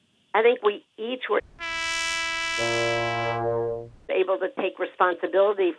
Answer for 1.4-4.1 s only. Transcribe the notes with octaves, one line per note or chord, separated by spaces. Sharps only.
E4
A#2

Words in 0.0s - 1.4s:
I think we each were